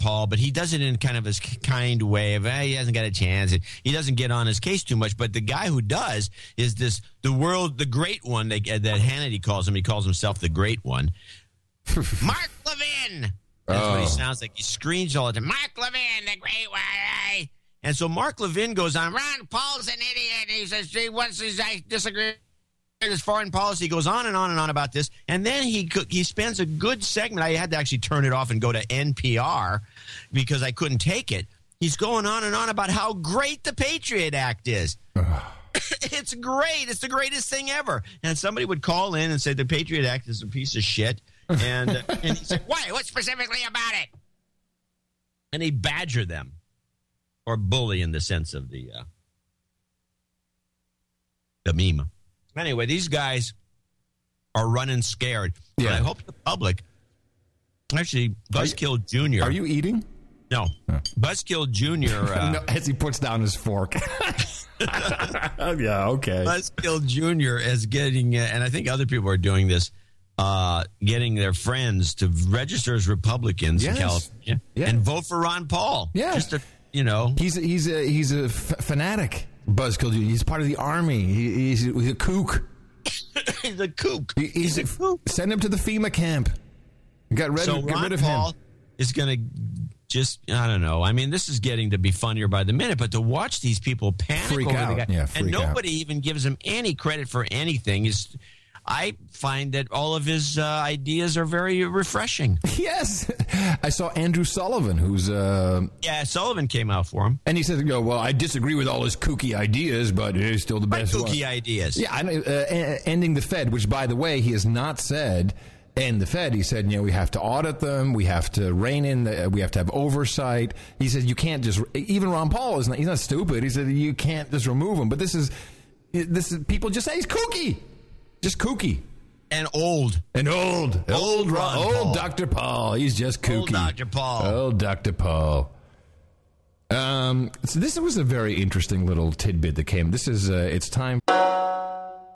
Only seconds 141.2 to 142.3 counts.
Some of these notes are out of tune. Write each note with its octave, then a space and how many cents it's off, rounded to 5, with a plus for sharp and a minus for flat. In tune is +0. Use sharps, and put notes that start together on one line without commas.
F#3 +5